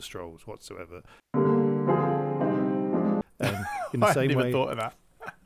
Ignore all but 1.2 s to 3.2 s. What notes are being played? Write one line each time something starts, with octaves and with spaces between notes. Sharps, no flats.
D3 G3 A#3
D3 F3 C4 F4 G#4
C3 G3 C4 D#4
F3 G#3 D4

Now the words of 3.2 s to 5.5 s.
And in the I same way, thought of that.